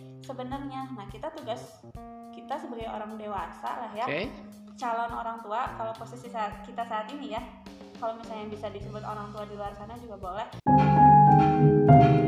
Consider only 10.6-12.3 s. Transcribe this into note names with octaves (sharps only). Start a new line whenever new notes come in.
D3 G3 C4 G#5
G#5
D3 G3 C4 G#5
D#3 G#3 B3 G5
D#3 G#3 B3
C3 D#3 G#3 B3 F5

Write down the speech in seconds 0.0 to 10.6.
sebenarnya nah kita tugas kita sebagai orang dewasa lah ya. Oke. calon orang tua kalau posisi saat kita saat ini ya kalau misalnya bisa disebut orang tua di luar sana juga boleh.